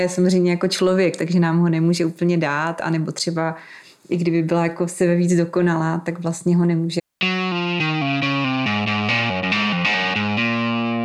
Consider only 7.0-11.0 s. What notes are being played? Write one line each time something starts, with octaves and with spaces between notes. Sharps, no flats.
F#3
F3
D#3
C#3
C#3
C3
G#2
G#2
A#2
F#2
F#2
G#2
F2
G#2
F#2
G#2
A#2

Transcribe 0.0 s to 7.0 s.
je samozřejmě jako člověk, takže nám ho nemůže úplně dát, anebo třeba i kdyby byla jako sebe víc dokonalá, tak vlastně ho nemůže